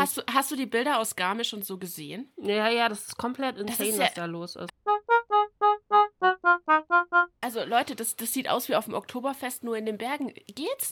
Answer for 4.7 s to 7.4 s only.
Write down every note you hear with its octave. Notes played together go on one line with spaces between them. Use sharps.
G#4
A#4
G#4
G#4
G#4
F#4
F4
D#4
F4
F4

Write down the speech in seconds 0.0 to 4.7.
hast du, hast du die Bilder aus Garmisch und so gesehen? ja, ja, das ist komplett insane, ist was ja- da los ist.